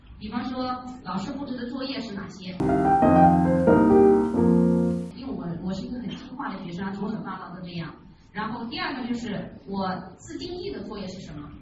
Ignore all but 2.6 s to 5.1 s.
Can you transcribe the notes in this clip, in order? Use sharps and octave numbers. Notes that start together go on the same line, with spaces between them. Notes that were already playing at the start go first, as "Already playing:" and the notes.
Already playing: C2 C3 D#3
F5
G5
F2 D#3 C4 D#5
G5
F5
C5
C2 A#2 A#3 D#4 A#4
G4
F2 F3 A#3